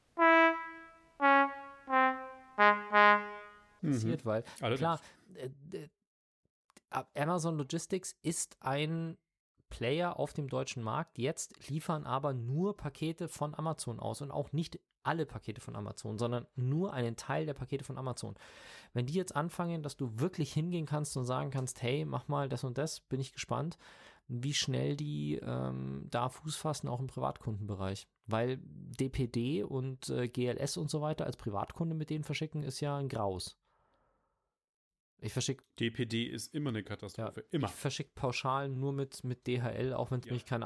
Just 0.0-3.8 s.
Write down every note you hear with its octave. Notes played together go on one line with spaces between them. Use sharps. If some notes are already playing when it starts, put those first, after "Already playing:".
E4
C#4
C4
G#3
G#3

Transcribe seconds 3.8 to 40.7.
passiert, weil Allerdings. klar, äh, äh, Amazon Logistics ist ein Player auf dem deutschen Markt. Jetzt liefern aber nur Pakete von Amazon aus und auch nicht alle Pakete von Amazon, sondern nur einen Teil der Pakete von Amazon. Wenn die jetzt anfangen, dass du wirklich hingehen kannst und sagen kannst, hey, mach mal das und das, bin ich gespannt, wie schnell die ähm, da Fuß fassen, auch im Privatkundenbereich. Weil DPD und äh, GLS und so weiter als Privatkunde mit denen verschicken, ist ja ein Graus. Ich verschicke DPD ist immer eine Katastrophe. Immer. ich verschicke pauschal nur mit, mit DHL, auch wenn es Ja. mich, keine